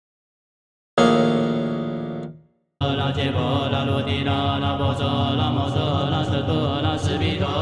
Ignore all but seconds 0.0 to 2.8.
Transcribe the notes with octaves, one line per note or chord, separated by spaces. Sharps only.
A#1 D#2 A2 A#3 G#4 C#5